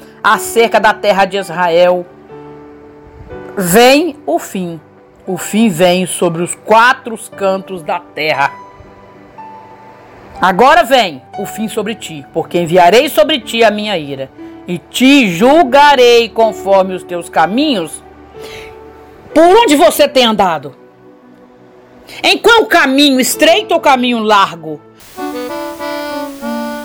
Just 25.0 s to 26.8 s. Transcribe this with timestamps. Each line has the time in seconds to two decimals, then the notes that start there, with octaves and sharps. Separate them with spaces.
25.18 D4 F#4
25.34 B3
25.49 D4 E4
25.80 D4 E4
26.10 C#4
26.41 A#3 D4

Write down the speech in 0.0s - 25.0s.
acerca da terra de Israel: Vem o fim. O fim vem sobre os quatro cantos da terra. Agora vem o fim sobre ti, porque enviarei sobre ti a minha ira e te julgarei conforme os teus caminhos. Por onde você tem andado? Em qual caminho, estreito ou caminho largo?